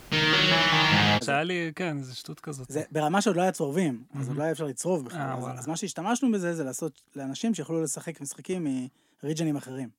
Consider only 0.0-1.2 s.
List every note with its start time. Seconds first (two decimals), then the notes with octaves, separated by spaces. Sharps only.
0.13 D#3
0.33 F#3
0.51 E3
0.72 D#3
0.91 G#2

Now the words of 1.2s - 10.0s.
שהיה לי, כן, איזה שטות כזאת. זה ברמה שעוד לא היה צרובים, אז. עוד לא היה אפשר לצרוב בכלל. אה, אז- מה שהשתמשנו בזה, זה לעשות לאנשים שיוכלו לשחק משחקים מריג'נים אחרים.